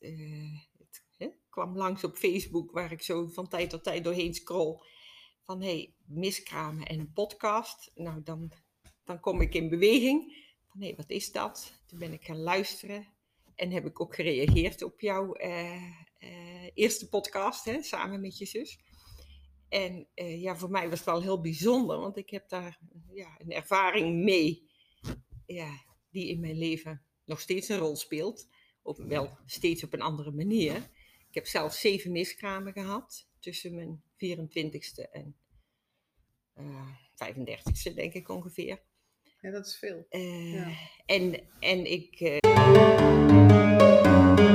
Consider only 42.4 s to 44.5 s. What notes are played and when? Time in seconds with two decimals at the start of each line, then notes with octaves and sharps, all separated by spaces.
42.44 A4
42.56 C3
42.75 A3
42.98 D2
43.29 G#2
43.49 G#3
43.80 C#5
44.04 F#2
44.37 G#3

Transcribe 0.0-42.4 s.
Uh, het hè, kwam langs op Facebook waar ik zo van tijd tot tijd doorheen scroll. Van hey, miskramen en een podcast. Nou, dan, dan kom ik in beweging. Van hé, hey, wat is dat? Toen ben ik gaan luisteren. En heb ik ook gereageerd op jouw uh, eerste podcast, hè, samen met je zus. En uh, ja, voor mij was het wel heel bijzonder, want ik heb daar ja, een ervaring mee, ja, die in mijn leven nog steeds een rol speelt. Op, wel steeds op een andere manier. Ik heb zelf zeven miskramen gehad, tussen mijn 24ste en uh, eh, 35ste, denk ik ongeveer. Ja, dat is veel. Uh, ja. En, en ik,